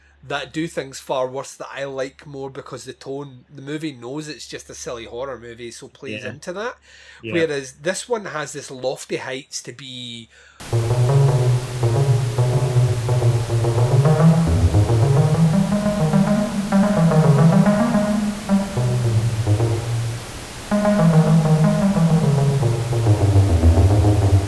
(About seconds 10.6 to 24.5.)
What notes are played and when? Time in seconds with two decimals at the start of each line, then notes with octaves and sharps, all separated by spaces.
10.73 A#2
10.90 B2
11.09 C#3
11.28 B2
11.83 A#2
11.96 C#3
12.04 B2
12.12 A#2
12.38 B2
12.53 C#3
12.57 B2
12.76 B2
12.87 G#2
12.94 A#2
13.09 B2
13.22 A#2
13.50 A#2
13.64 A#2
13.78 B2
13.91 C#3
14.05 D#3
14.20 E3
14.47 E2
14.56 G#2
14.61 G2
14.74 G#2
14.89 A#2
15.02 C#3
15.16 D#3
15.34 E3
15.53 G3
15.72 G#3
15.86 G#3
16.00 D#3
16.13 G3
16.27 G#3
16.36 A#3
16.45 G#3
16.55 G3
16.72 G3
16.83 G#3
16.97 E3
17.11 D#3
17.24 C#3
17.38 E3
17.52 G3
17.66 G#3
17.80 A#3
17.94 G#3
18.49 G3
18.77 B2
19.04 A#2
19.13 G#2
19.19 A#2
19.29 G#2
19.33 G2
19.47 G#2
19.60 A#2
20.71 G#3
20.85 G#3
20.99 E3
21.13 D#3
21.27 E3
21.45 D#3
21.64 G#3
21.82 G3
21.96 E3
22.10 D#3
22.23 C#3
22.38 C#3
22.50 B2
22.62 A#2
22.75 B2
22.93 A#2
23.06 G#2
23.21 G2
23.35 G2
23.49 E2
23.63 E2
23.77 G2
23.90 G#2
24.04 G#2
24.16 E2
24.22 G2